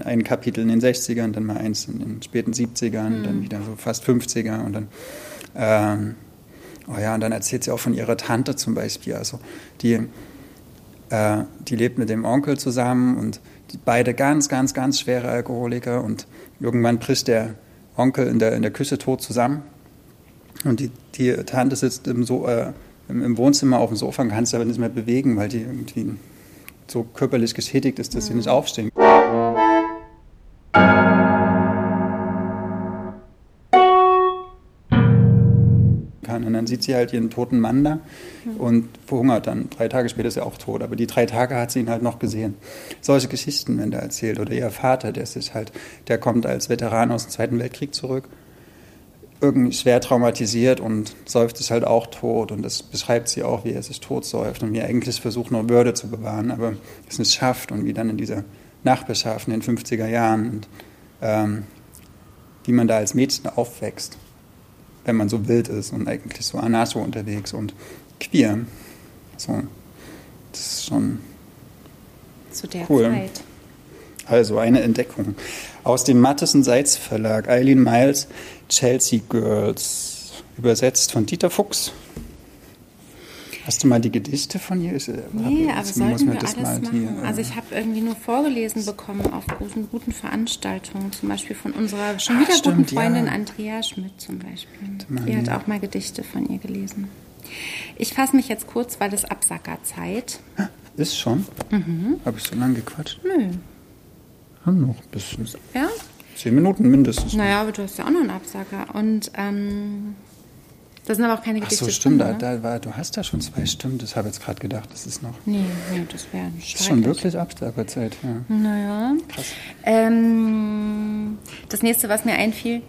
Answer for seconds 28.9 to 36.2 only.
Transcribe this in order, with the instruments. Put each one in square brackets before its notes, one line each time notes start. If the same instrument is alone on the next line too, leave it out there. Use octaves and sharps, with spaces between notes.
[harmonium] A3 C#4 D4 F#4 G4 A#4
A#2
E4 A4
[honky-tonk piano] G#1 F#2 G#5 F6 C#7
[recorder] F#4 [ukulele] F#5
[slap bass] F#1 A#2 D#3 A#3